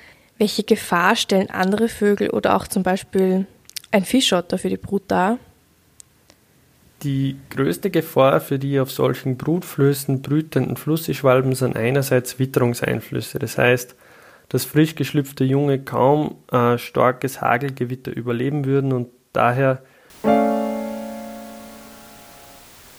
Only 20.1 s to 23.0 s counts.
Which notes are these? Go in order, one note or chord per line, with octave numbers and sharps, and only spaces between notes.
A3 C#4 D5 F5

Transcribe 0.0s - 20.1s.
Welche Gefahr stellen andere Vögel oder auch zum Beispiel ein Fischotter für die Brut dar? Die größte Gefahr für die auf solchen Brutflößen brütenden Flussseeschwalben sind einerseits Witterungseinflüsse. Das heißt, dass frisch geschlüpfte Junge kaum ein starkes Hagelgewitter überleben würden und daher